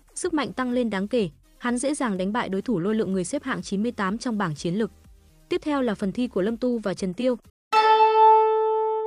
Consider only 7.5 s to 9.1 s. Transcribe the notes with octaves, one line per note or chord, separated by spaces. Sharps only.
A4 A5